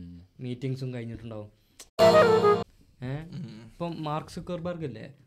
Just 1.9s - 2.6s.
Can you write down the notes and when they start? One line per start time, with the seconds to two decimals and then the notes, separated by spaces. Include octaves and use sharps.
1.99 A#1 G#2 F3 A#3 E5
2.13 D#5
2.22 A#4
2.28 A4
2.42 G#4